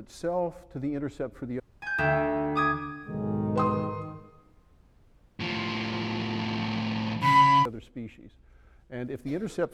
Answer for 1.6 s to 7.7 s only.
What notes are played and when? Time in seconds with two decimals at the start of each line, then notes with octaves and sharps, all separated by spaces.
1.82 G#5 G6
1.98 D2 E5 G5
2.55 D6 D#6 G#6
3.07 B1 G#2 D#3 G#3
3.55 B4 C6 D#6
5.40 A2 F3
7.22 C#3 B5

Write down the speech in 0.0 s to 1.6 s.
itself to the intercept for the